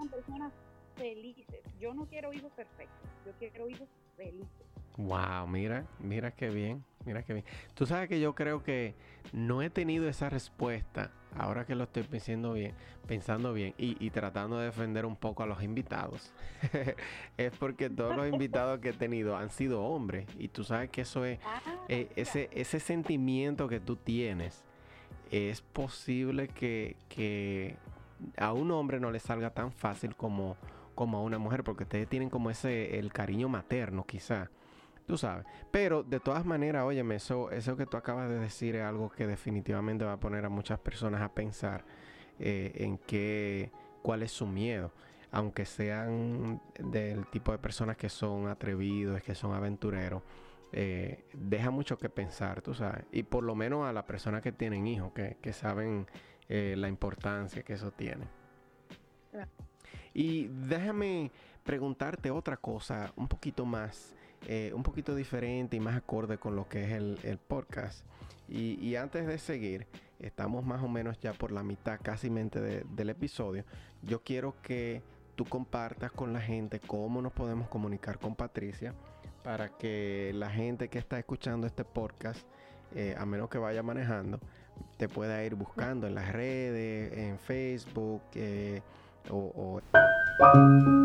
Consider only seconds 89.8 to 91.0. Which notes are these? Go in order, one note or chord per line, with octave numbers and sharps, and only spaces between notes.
E5 F#6 G6
C#5 F5 D6 D#6
C#3
C#4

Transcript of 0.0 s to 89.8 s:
sean personas felices. Yo no quiero hijos perfectos, yo quiero hijos felices. Wow, mira, mira qué bien, mira qué bien. Tú sabes que yo creo que no he tenido esa respuesta, ahora que lo estoy pensando bien, pensando bien y, tratando de defender un poco a los invitados. es porque todos los invitados que he tenido han sido hombres y tú sabes que eso es, ah, eh, ese, ese sentimiento que tú tienes, es posible que, que a un hombre no le salga tan fácil como, como a una mujer, porque ustedes tienen como ese, el cariño materno quizá. Tú sabes. Pero de todas maneras, óyeme, eso, eso que tú acabas de decir es algo que definitivamente va a poner a muchas personas a pensar eh, en qué, cuál es su miedo. Aunque sean del tipo de personas que son atrevidos, que son aventureros, eh, deja mucho que pensar, tú sabes. Y por lo menos a las personas que tienen hijos, que, que saben eh, la importancia que eso tiene. Y déjame preguntarte otra cosa, un poquito más. Eh, un poquito diferente y más acorde con lo que es el, podcast. Y, antes de seguir, estamos más o menos ya por la mitad casi mente del episodio. Yo quiero que tú compartas con la gente cómo nos podemos comunicar con Patricia para que la gente que está escuchando este podcast, eh, a menos que vaya manejando, te pueda ir buscando en las redes, en Facebook eh, o